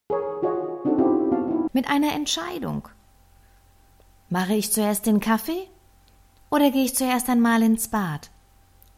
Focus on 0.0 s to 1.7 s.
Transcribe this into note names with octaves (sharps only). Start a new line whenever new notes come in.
G#4 A#4 C#5
F4 F#4 G#4 C#5 D#5
C4 D4 D#4 F#4 A4
C4 C#4 E4 F4 G4 E5
B3 C4 F#4 F5 A5
D#4 E4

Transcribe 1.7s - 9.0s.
mit einer Entscheidung. Mache ich zuerst den Kaffee oder gehe ich zuerst einmal ins Bad?